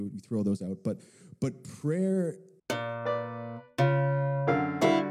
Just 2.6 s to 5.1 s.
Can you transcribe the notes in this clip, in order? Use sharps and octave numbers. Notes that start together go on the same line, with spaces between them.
A#2
B4 D5
C#3 F4
F#2 D3 F5
D3 G3 E4 F#4 F5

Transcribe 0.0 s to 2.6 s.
We throw those out. But, but prayer,